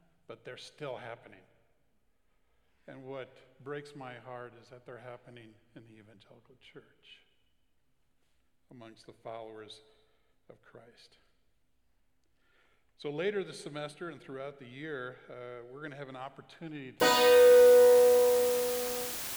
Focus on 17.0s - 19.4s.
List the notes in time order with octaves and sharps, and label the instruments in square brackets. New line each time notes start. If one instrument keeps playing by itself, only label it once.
[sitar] B3 D#4 B4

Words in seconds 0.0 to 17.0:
but they're still happening. And what breaks my heart is that they're happening in the evangelical church amongst the followers of Christ. So, later this semester and throughout the year, uh, we're going to have an opportunity